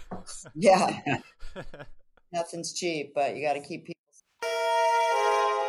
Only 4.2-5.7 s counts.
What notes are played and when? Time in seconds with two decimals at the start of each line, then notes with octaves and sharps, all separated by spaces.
4.43 A#4 E5 A#5
5.12 G#4 C5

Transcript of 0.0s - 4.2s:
yeah. Nothing's cheap, but you got to keep people,